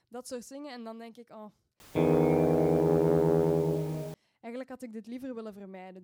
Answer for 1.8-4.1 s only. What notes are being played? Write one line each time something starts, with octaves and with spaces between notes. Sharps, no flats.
E2 D#3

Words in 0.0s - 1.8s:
Dat soort dingen en dan denk ik, oh,